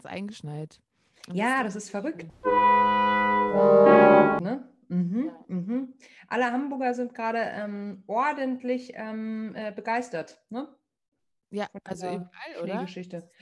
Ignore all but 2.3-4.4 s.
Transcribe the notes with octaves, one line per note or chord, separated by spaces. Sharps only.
G#2 B4
D#3 G3 G#3
D2 C#4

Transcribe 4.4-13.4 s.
ne? Mhm, ja. mhm. Alle Hamburger sind gerade ähm, ordentlich ähm, äh, begeistert, ne? Ja, also überall, oder? Geschichte.